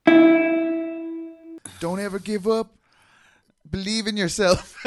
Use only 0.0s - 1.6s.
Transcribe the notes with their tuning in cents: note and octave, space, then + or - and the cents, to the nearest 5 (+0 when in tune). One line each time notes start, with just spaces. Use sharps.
E4 -5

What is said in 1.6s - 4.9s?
Don't ever give up. Believe in yourself.